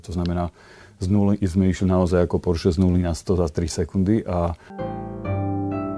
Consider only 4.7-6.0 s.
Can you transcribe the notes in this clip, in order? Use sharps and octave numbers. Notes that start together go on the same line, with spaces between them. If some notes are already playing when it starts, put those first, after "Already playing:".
Already playing: G3 G4 A4
A1 C5
G2 G3 D5
A1 E5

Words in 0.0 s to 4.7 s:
To znamená, z nuly sme išli naozaj ako Porsche z nuly na 100 za 3 sekundy a